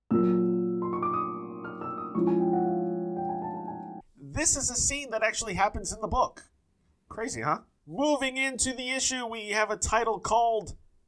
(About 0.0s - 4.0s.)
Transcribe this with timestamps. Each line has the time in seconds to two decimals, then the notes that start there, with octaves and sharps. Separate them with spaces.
0.11 A#2 F#3 A#3 E6
0.82 C6
0.93 C#6
1.02 D6
1.13 D#6
1.64 F6
1.81 E6
1.97 D#6
2.15 F3 G#3 C#4 E4 C#6
2.27 G#5
2.40 G5
2.53 F#5
2.66 F5
3.16 G5
3.29 G#5
3.42 A5
3.54 A5
3.68 G#5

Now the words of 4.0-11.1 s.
this is a scene that actually happens in the book. Crazy, huh? Moving into the issue, we have a title called.